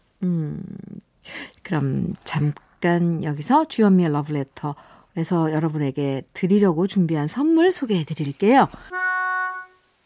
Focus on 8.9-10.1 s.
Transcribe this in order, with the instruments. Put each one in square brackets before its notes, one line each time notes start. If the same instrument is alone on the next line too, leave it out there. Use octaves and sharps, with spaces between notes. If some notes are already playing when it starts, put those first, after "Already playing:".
[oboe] F#4